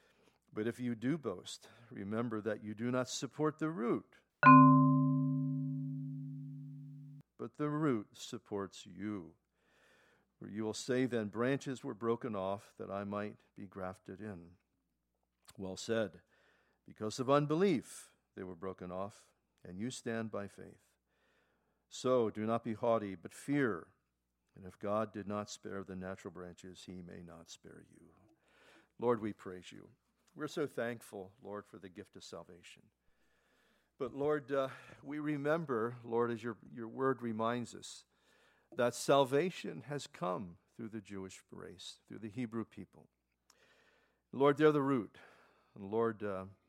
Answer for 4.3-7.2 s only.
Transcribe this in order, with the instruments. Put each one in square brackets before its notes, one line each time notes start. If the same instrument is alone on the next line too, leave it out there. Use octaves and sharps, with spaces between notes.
[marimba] D3 C4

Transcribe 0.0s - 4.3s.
But if you do boast, remember that you do not support the root,